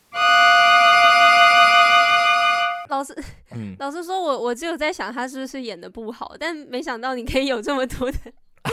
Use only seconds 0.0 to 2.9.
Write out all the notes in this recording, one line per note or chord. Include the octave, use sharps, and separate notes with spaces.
F5 D6 D#6 F#6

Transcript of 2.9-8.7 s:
老师，嗯，老师说，我我只有在想他是不是演的不好，但没想到你可以有这么多的，